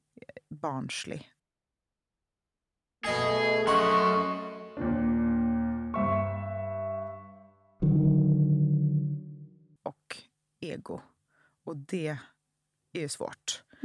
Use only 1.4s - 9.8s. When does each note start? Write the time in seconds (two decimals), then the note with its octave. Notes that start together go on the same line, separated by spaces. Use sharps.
3.05 B2 A3 G#4 D#5 G#5
3.67 F#2 F#4 D#5 F#5 C6 C#6
4.77 D#2 A#2 D4
5.94 G2 E5 C#6
7.82 D3 D#3 F#3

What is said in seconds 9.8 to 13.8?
och ego. Och det är ju svårt.